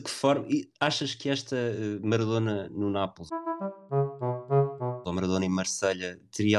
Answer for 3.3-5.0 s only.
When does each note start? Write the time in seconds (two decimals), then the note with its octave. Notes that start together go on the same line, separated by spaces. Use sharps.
3.31 E4
3.46 E4
3.61 G3
3.91 C#3
4.22 B2
4.50 C#3
4.80 B2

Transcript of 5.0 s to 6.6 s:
ou Maradona em Marselha teria